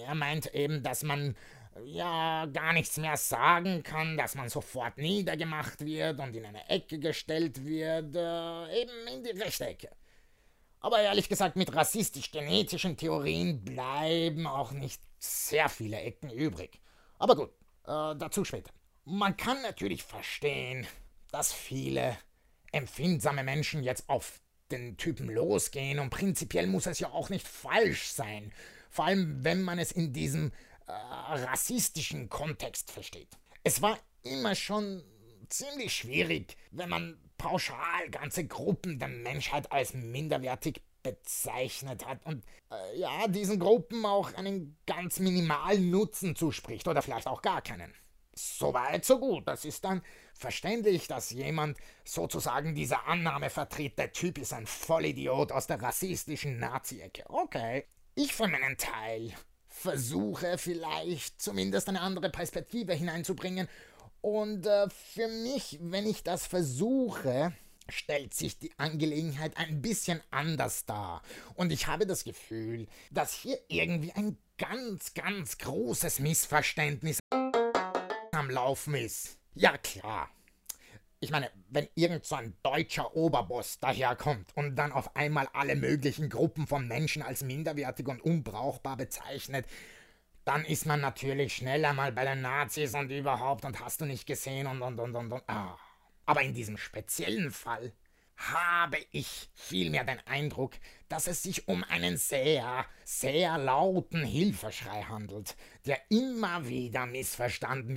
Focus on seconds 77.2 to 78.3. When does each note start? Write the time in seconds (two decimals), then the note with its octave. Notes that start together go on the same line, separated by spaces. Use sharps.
77.32 C4
77.54 A#3
77.75 F#3
77.95 F#3
78.10 A3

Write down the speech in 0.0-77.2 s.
Er meint eben, dass man ja gar nichts mehr sagen kann, dass man sofort niedergemacht wird und in eine Ecke gestellt wird, äh, eben in die rechte Ecke. Aber ehrlich gesagt, mit rassistisch-genetischen Theorien bleiben auch nicht sehr viele Ecken übrig. Aber gut, äh, dazu später. Man kann natürlich verstehen, dass viele empfindsame Menschen jetzt auf den Typen losgehen und prinzipiell muss es ja auch nicht falsch sein, vor allem wenn man es in diesem äh, rassistischen Kontext versteht. Es war immer schon ziemlich schwierig, wenn man pauschal ganze Gruppen der Menschheit als minderwertig bezeichnet hat und äh, ja, diesen Gruppen auch einen ganz minimalen Nutzen zuspricht oder vielleicht auch gar keinen. Soweit, so gut. Das ist dann verständlich, dass jemand sozusagen diese Annahme vertritt, der Typ ist ein Vollidiot aus der rassistischen Nazi-Ecke. Okay. Ich für meinen Teil versuche vielleicht zumindest eine andere Perspektive hineinzubringen. Und äh, für mich, wenn ich das versuche, stellt sich die Angelegenheit ein bisschen anders dar. Und ich habe das Gefühl, dass hier irgendwie ein ganz, ganz großes Missverständnis